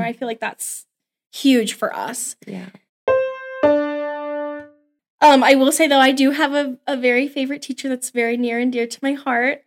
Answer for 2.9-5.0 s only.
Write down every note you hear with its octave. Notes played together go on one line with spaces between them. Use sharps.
C5
D4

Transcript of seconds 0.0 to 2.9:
Mm. I feel like that's huge for us. Yeah.